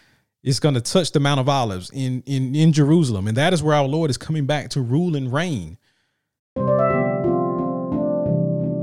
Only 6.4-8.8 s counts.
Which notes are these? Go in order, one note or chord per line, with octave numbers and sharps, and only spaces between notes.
C3 G3 C4 C5
D5
E5
D3 F3 B3 G4
F3 C4 F4
F3 C4
F3 A3 C4 D4
C3 E3 G3
F3 B3 D4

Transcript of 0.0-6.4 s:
It's going to touch the Mount of Olives in, in, in Jerusalem. And that is where our Lord is coming back to rule and reign.